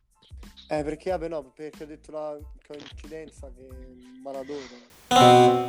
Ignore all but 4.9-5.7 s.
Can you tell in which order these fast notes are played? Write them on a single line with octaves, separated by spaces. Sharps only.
B3 C4 B2